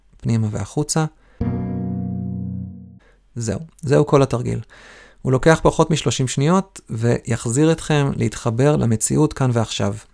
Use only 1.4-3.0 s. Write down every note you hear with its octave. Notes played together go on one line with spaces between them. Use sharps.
F#2 B2 A#3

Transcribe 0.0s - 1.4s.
פנימה והחוצה.